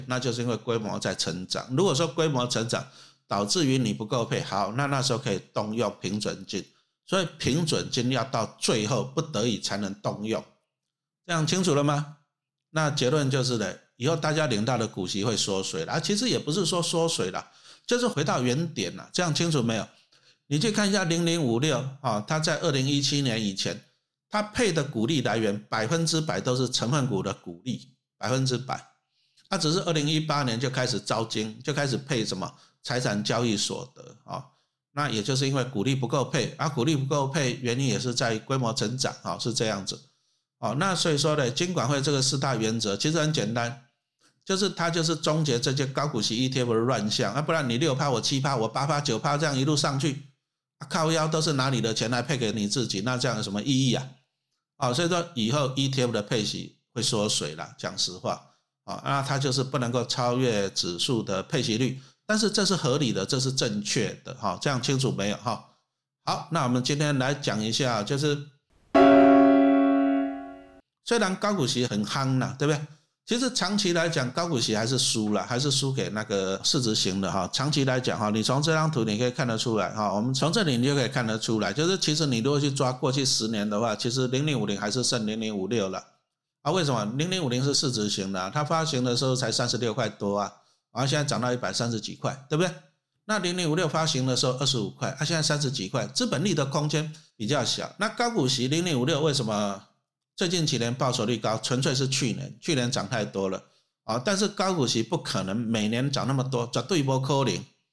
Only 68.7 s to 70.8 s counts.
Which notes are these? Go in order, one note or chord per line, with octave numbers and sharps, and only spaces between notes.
C#4 F#4 G4 E5 F5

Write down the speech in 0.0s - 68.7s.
那就是因为规模在成长。如果说规模成长导致于你不够配，好，那那时候可以动用平准金。所以平准金要到最后不得已才能动用。这样清楚了吗？那结论就是的。以后大家领到的股息会缩水了，其实也不是说缩水了，就是回到原点了。这样清楚没有？你去看一下零零五六啊，它在二零一七年以前，它配的股利来源百分之百都是成分股的股利，百分之百。它只是二零一八年就开始招金，就开始配什么财产交易所得啊。那也就是因为股利不够配，啊，股利不够配，原因也是在规模成长啊，是这样子。哦，那所以说呢，金管会这个四大原则其实很简单。就是它就是终结这些高股息 ETF 的乱象啊，不然你六趴我七趴我八趴九趴这样一路上去，靠腰都是拿你的钱来配给你自己，那这样有什么意义啊？啊，所以说以后 ETF 的配息会缩水了，讲实话 啊，那它就是不能够超越指数的配息率，但是这是合理的，这是正确的哈，这样清楚没有哈？好，那我们今天来讲一下，就是